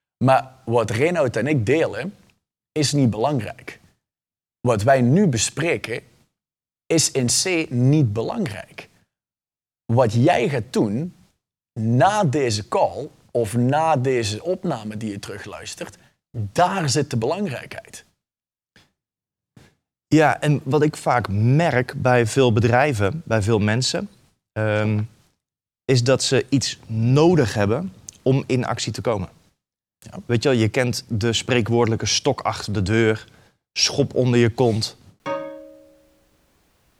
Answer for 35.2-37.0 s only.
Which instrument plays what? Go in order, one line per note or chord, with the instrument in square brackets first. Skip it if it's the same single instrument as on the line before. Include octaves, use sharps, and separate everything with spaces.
[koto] D#4 C#5